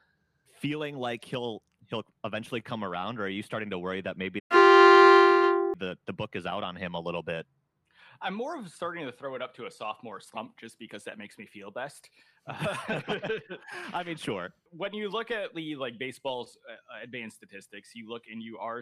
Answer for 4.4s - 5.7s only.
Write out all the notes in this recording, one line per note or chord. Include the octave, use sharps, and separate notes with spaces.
F4 G4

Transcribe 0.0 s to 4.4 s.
feeling like he'll he'll eventually come around, or are you starting to worry that maybe